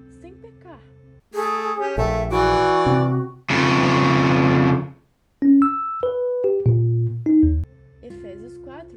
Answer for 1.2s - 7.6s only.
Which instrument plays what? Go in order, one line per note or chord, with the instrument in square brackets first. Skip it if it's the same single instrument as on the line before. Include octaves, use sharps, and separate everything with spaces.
[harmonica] A3 [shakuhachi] G#4
[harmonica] C#4 G4
[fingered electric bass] A#1 [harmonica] A3 [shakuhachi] E5
[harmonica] E3 D5 D6 [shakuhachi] F#4
[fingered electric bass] C3
[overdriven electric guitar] F2 C#3
[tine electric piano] C#4
E6
B4
G4
A#2
D#4
D#2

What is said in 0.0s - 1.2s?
sem pecar.